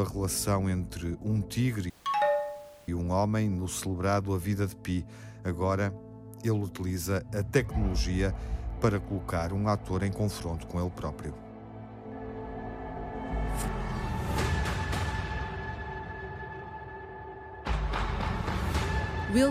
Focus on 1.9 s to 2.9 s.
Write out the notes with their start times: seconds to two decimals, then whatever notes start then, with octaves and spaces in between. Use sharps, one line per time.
2.06 C#6
2.14 G#5
2.22 D5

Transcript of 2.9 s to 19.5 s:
e um homem no celebrado A Vida de Pi. Agora, ele utiliza a tecnologia para colocar um ator em confronto com ele próprio. Will